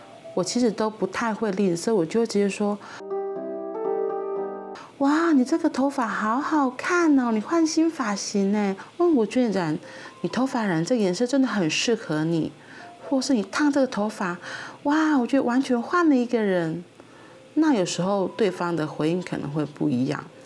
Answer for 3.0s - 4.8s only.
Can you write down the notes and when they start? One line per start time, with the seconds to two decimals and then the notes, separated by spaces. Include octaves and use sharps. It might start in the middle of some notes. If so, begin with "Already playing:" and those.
Already playing: G3 D#4
3.10 G4
3.35 G3 C4 E4
3.74 A4
3.84 G3 D#4 G4
4.10 G4
4.36 G3 B3 D#4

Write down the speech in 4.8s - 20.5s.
：“哇，你这个头发好好看哦，你换新发型呢？嗯，我觉得染你头发染这个颜色真的很适合你，或是你烫这个头发，哇，我觉得完全换了一个人。”那有时候对方的回应可能会不一样。